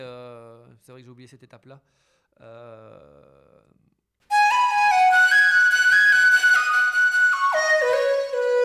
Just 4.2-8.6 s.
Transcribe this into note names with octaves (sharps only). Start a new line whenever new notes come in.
G#5
B5
G#5
F#5
F#6
G#6
F#6
F#6
G#6
F#6
F#6
F#6
D#6
F#6
F#6
F#6
C#6
D#5
B4
C#5
B4